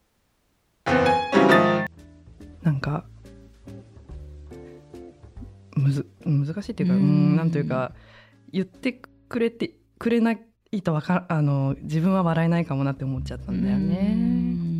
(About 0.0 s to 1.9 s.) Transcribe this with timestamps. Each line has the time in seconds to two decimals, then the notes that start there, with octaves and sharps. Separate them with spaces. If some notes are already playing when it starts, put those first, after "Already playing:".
0.86 F#1 E2 B3 C4
1.06 G#5
1.32 C#3 E3 F#3 G3 C4 C#4
1.49 G#2 D#3 F3 E5 D#6 A6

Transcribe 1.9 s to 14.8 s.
なんか、むず、難しいっていうか、ううんん、なんというか、言ってくれて、くれないとわか、あの、自分は笑えないかもなって思っちゃったんだよね。